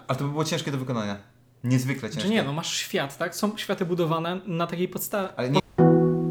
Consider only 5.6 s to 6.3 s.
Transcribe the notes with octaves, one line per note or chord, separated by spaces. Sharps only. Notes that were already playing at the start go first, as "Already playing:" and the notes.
E3 B3 F#4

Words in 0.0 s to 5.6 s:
Ale to by było ciężkie do wykonania. Niezwykle ciężkie. Czy nie, no masz świat, tak? Są światy budowane na takiej podsta- Ale nie, nie.